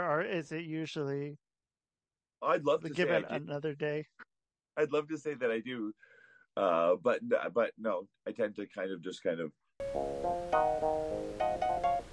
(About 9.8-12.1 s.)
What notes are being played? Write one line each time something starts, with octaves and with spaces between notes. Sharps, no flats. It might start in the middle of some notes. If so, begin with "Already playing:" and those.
Already playing: C#5
C#2
F3
D#3 D#5 F#5
D#3
G#2
F3 D#5 F#5
D#5 F#5
F3
C#5 F5